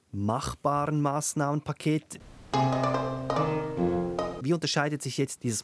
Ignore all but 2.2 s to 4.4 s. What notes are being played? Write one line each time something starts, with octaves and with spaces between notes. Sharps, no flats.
C3 G#4
D#5
D5
C5
D#5
D#3 D5
F2
D#5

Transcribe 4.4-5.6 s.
Wie unterscheidet sich jetzt dieses